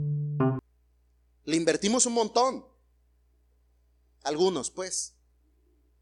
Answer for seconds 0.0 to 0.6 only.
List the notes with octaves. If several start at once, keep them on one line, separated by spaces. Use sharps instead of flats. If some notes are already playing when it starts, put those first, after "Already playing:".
Already playing: D3
C3